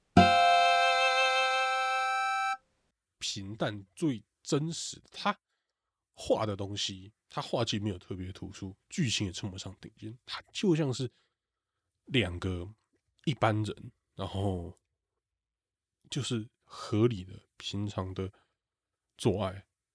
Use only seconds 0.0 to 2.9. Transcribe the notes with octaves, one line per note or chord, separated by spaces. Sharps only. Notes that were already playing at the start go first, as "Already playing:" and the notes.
C5 F5 G5 E6